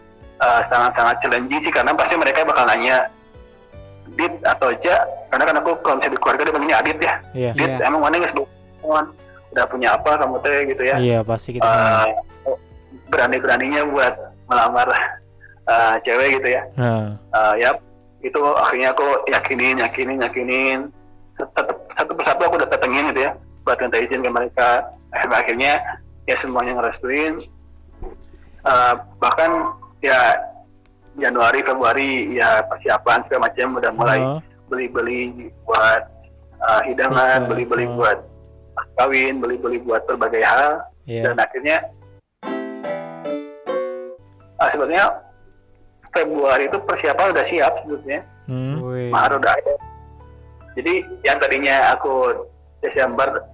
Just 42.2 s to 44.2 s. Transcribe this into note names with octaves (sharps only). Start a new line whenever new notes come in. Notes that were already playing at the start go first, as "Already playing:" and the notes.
A3 C4 E4 G4
E3 B3 E4 G4 D5
D4 A4 D5
B3 F#4 C5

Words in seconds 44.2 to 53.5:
uh, sebenarnya Februari itu persiapan udah siap sebetulnya, Hmm. Mahar udah ada. Jadi yang tadinya aku Desember